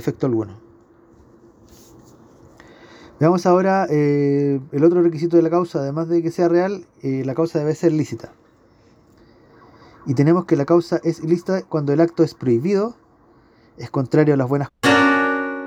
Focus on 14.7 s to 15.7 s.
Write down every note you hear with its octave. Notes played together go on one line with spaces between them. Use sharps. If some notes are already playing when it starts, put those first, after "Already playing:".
C#4 D4 F#4 A#4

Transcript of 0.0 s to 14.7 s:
efecto alguno. Veamos ahora eh, el otro requisito de la causa, además de que sea real, eh, la causa debe ser lícita. Y tenemos que la causa es ilícita cuando el acto es prohibido, es contrario a las buenas